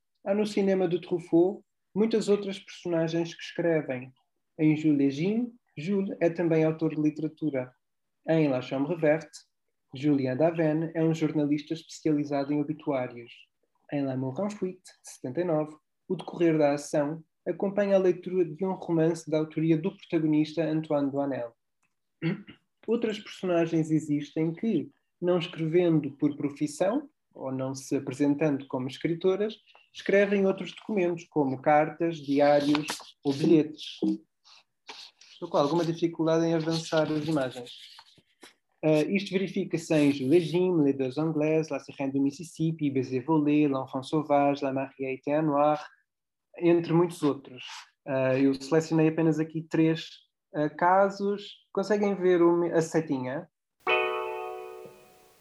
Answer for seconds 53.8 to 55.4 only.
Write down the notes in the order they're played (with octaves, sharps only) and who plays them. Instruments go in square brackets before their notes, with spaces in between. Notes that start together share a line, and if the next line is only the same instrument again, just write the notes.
[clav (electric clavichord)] F#4 A4 B4 D#5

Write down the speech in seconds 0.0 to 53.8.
há no cinema do Truffaut muitas outras personagens que escrevem. Em Jules Legime, Jules é também autor de literatura. Em La Chambre Verte, Julien Daven é um jornalista especializado em obituários. Em L'amour en fuite, de 79, o decorrer da ação acompanha a leitura de um romance da autoria do protagonista Antoine Doinel. Outras personagens existem que, não escrevendo por profissão, ou não se apresentando como escritoras, escrevem outros documentos, como cartas, diários ou bilhetes. Estou com alguma dificuldade em avançar as imagens. Uh, isto verifica-se em Jules Jim, Les Deux Anglaises, La Sirène do Mississippi, Baiser Volé, L'Enfant Sauvage, La Mariée et Noir, entre muitos outros. Uh, eu selecionei apenas aqui três uh, casos. Conseguem ver a setinha